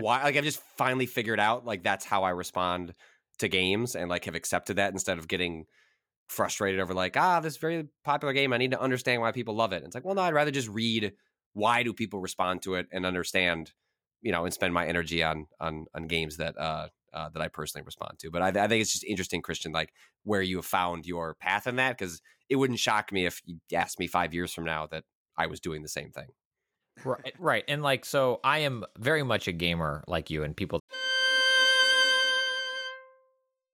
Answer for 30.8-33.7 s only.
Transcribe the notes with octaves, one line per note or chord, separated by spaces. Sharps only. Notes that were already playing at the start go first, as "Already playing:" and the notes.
C5 G6